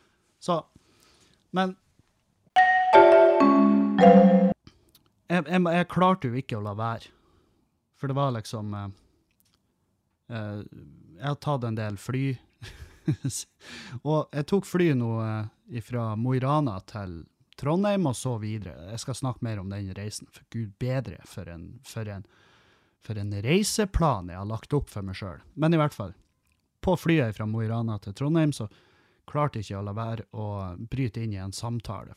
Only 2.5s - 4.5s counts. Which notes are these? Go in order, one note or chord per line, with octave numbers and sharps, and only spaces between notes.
F#5 A#6
F4 G4 C#5 D5 E5 A5
E5
G#3 C#4
F#3 G3 B4 C5 F5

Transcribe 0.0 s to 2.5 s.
Så Men